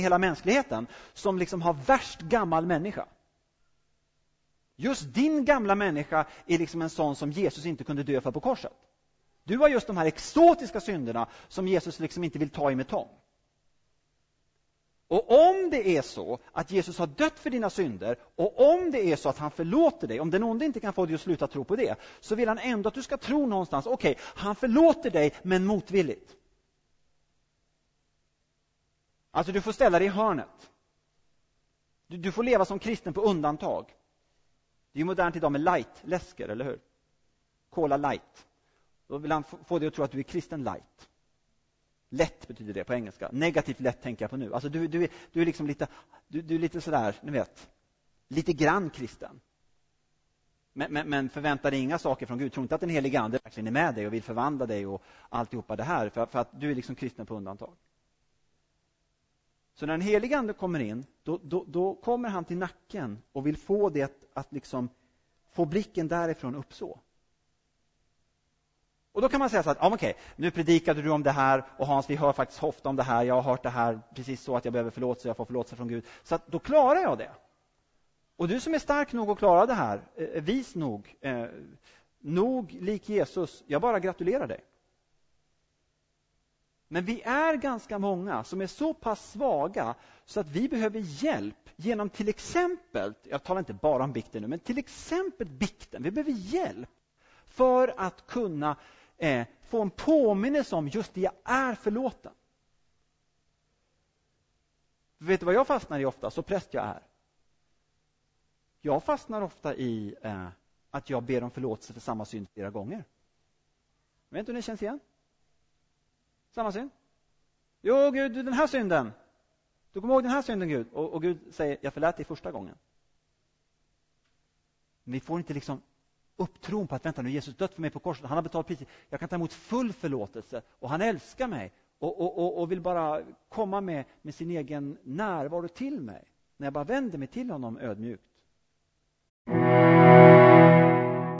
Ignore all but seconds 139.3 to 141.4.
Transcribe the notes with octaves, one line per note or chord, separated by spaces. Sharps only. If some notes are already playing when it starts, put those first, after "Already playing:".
B2 E3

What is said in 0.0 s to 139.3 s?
hela mänskligheten, som liksom har värst gammal människa. Just din gamla människa är liksom en sån som Jesus inte kunde dö för på korset. Du har just de här exotiska synderna som Jesus liksom inte vill ta i med tång. Och om det är så att Jesus har dött för dina synder och om det är så att han förlåter dig, om den onde inte kan få dig att sluta tro på det, så vill han ändå att du ska tro någonstans, okej, okay, han förlåter dig men motvilligt. Alltså du får ställa dig i hörnet. Du, du får leva som kristen på undantag. Det är modernt idag med light-läsker, eller hur? Cola light. Då vill han få dig att tro att du är kristen light. Lätt betyder det på engelska. Negativt lätt tänker jag på nu. Alltså du, du, du är liksom lite, du, du är lite sådär, ni vet, lite grann kristen. Men, men, men förvänta dig inga saker från Gud. Tro inte att den helige Ande verkligen är med dig och vill förvandla dig och alltihopa det här, för, för att du är liksom kristen på undantag. Så när den helige Ande kommer in, då, då, då, kommer han till nacken och vill få det att, att liksom få blicken därifrån upp så. Och då kan man säga så att, ja, okej, nu predikade du om det här och Hans, vi hör faktiskt ofta om det här, jag har hört det här precis så att jag behöver förlåtelse, jag får förlåtelse från Gud. Så att då klarar jag det. Och du som är stark nog att klara det här, eh, vis nog, eh, nog lik Jesus, jag bara gratulerar dig. Men vi är ganska många som är så pass svaga så att vi behöver hjälp genom till exempel, jag talar inte bara om bikten nu, men till exempel bikten. Vi behöver hjälp för att kunna eh, få en påminnelse om just det jag är förlåten. Vet du vad jag fastnar i ofta, så präst jag är? Jag fastnar ofta i eh, att jag ber om förlåtelse för samma synd flera gånger. Vet du hur det känns igen? Samma synd. Jo, Gud, den här synden. Du kommer ihåg den här synden, Gud? Och, och Gud säger, jag förlät dig första gången. Men vi får inte liksom upp tron på att vänta nu, Jesus dött för mig på korset, han har betalat priset, jag kan ta emot full förlåtelse och han älskar mig och, och, och, och vill bara komma med, med sin egen närvaro till mig när jag bara vänder mig till honom ödmjukt.